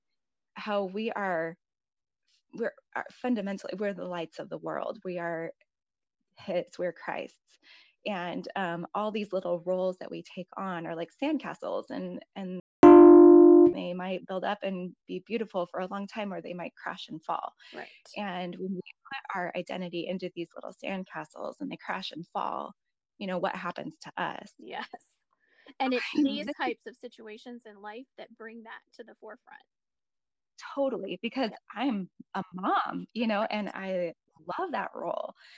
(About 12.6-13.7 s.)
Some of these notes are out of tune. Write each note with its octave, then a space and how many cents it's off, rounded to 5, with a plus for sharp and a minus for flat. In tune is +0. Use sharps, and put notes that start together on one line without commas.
D4 +40 F4 +0